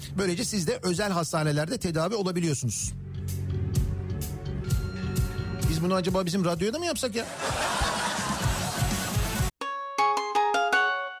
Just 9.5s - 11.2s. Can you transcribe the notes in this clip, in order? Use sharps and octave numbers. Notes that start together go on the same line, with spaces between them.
C#5
G#4 C#6
C6
G#4 A#5
F5
C#5 F#5